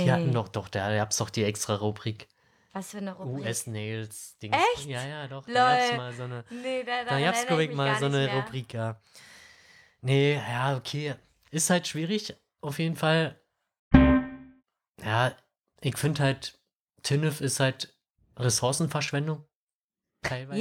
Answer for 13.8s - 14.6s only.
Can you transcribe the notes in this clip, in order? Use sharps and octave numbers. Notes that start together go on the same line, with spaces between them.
C#2 C4